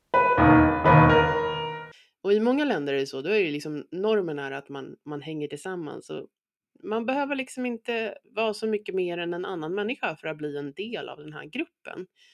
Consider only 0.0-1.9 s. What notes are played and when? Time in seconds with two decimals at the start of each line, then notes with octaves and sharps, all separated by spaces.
0.14 B4
0.37 E1 D#2 D#3
0.84 E1 D#2 D#3 B4
1.09 A#4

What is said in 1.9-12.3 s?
Och i många länder är det så, då är det liksom normen är att man, man hänger tillsammans. Och man behöver liksom inte vara så mycket mer än en annan människa för att bli en del av den här gruppen.